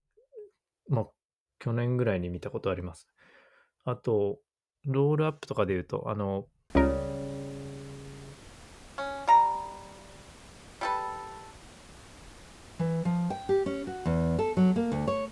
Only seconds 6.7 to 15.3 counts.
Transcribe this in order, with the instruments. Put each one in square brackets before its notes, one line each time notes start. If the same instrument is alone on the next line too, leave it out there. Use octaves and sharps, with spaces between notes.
[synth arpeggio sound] C#2 A#4 [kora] C#3 G3
[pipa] C#4
G3 A#5
G3 A4 B4
[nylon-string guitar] E3
F3
G5
G4
C#4
F#4
E2
A4
F#3
A#3
D2
C#5